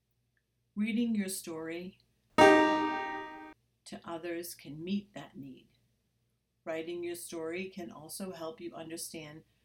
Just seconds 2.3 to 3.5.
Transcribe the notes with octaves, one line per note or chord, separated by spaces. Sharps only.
D#4 G4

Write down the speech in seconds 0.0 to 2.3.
Reading your story